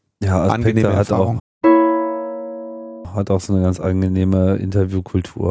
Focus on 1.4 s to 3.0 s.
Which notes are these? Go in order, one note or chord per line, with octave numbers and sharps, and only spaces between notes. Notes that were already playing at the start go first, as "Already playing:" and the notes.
A#3 E4 C#5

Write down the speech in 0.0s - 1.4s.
Ja, Aspekte hat Erfahrung.